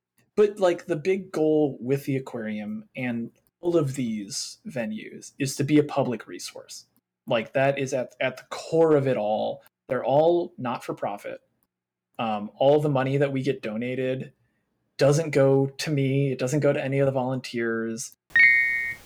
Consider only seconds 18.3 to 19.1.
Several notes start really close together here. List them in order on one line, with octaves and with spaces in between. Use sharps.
A#6 C#7 C7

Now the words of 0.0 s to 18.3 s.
but like the big goal with the aquarium and all of these venues is to be a public resource. Like that is at at the core of it all. They're all not for profit. Um, all the money that we get donated doesn't go to me. It doesn't go to any of the volunteers.